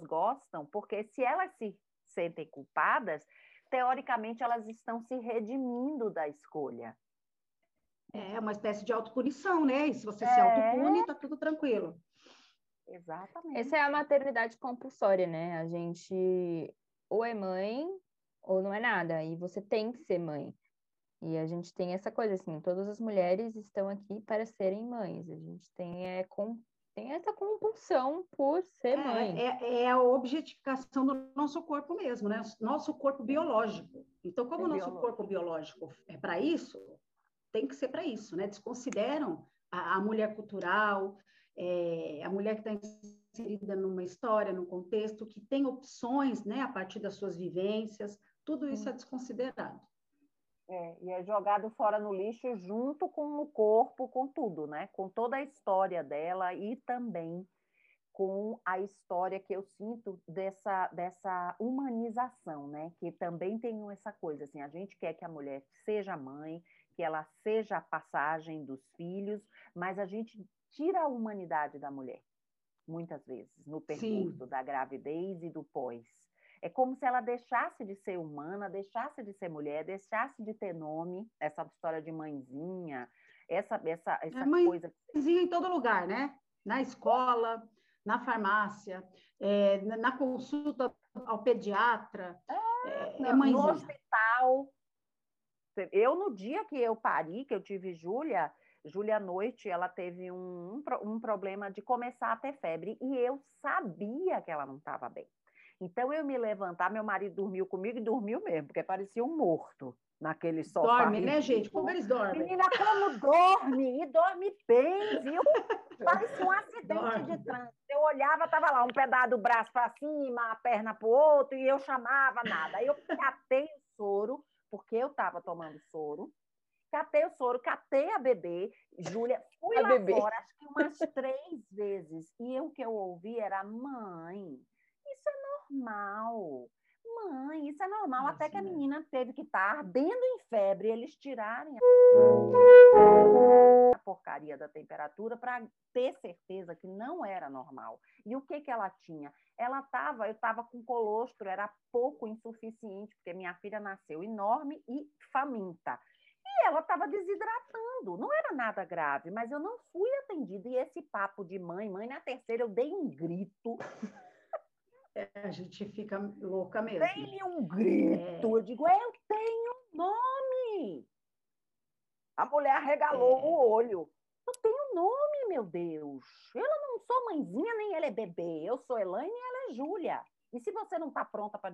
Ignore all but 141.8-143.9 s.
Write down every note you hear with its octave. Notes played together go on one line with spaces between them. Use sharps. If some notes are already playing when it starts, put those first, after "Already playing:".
Already playing: B4
A#2 G#3
B4
F2 D#3 G#3 G#4
B3